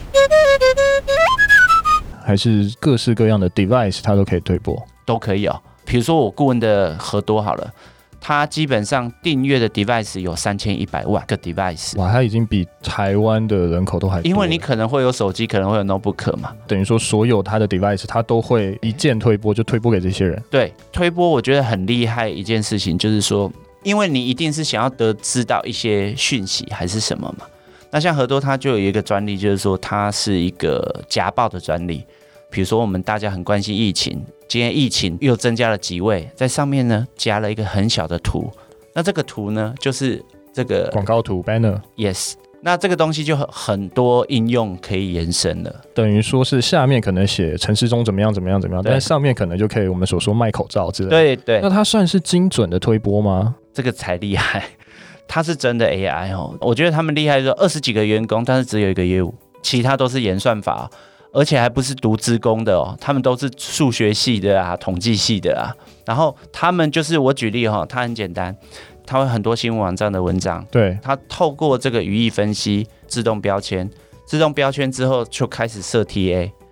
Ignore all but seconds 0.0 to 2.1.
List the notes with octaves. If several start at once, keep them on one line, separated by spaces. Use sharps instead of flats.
C#5
D#5
C#5
C5
C#5
C#5
E5
C6
G#6
G#6
F#6
E6
D#6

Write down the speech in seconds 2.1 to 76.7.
还是各式各样的 device 它都可以推播？都可以哦。比如说我顾问的和多好了。它基本上订阅的 device 有三千一百万个 device，哇，它已经比台湾的人口都还多。因为你可能会有手机，可能会有 notebook 嘛，等于说所有它的 device 它都会一键推播，就推播给这些人。对，推播我觉得很厉害一件事情，就是说，因为你一定是想要得知到一些讯息还是什么嘛。那像合多它就有一个专利，就是说它是一个夹报的专利。比如说我们大家很关心疫情。今天疫情又增加了几位，在上面呢加了一个很小的图，那这个图呢就是这个广告图 banner。Yes，那这个东西就很很多应用可以延伸了，等于说是下面可能写城市中怎么样怎么样怎么样，但上面可能就可以我们所说卖口罩之类的。对对，那它算是精准的推播吗？这个才厉害，它是真的 AI 哦。我觉得他们厉害说二十几个员工，但是只有一个业务，其他都是演算法。而且还不是读职工的哦，他们都是数学系的啊，统计系的啊。然后他们就是我举例哈、哦，它很简单，它会很多新闻网站的文章，对，它透过这个语义分析，自动标签，自动标签之后就开始设 TA。